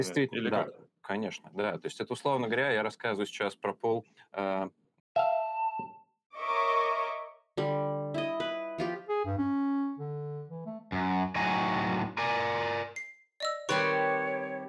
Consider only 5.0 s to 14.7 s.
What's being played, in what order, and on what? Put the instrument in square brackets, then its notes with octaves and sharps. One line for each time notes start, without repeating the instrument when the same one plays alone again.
[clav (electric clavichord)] E5 F5 [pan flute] A5
[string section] A#4 C#5 D#5 E5 C#6 D6
[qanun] D3 G3
E4 D#5
B4
F3 F4 G4
[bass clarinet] G#4
G2
C#4
D3
E3
A3
[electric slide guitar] F#2
A2 F#3 D#4 F#4 G#5
A#4 D5 G#5
[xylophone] C7
D5 D#5 E6
[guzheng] D#3 G3 C4 [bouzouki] G4 B4 [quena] C#5 [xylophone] C#6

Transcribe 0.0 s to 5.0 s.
Действительно, или да, как? конечно, да. То есть это, условно говоря, я рассказываю сейчас про пол, э,